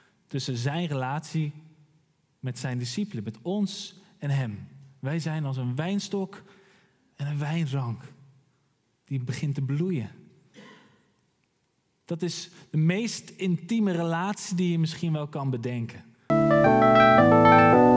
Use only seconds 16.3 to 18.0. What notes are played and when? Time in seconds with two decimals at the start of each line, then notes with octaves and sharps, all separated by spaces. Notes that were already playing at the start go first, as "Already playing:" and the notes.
Already playing: D3 A3 E4 E5
16.51 D5
16.64 B2 A3 D4 G5
16.82 E5
16.95 E5
17.00 G5
17.18 A2 E3 B3 D5
17.32 A4
17.45 A4
17.52 G5
17.58 A5
17.73 B2 B3 D4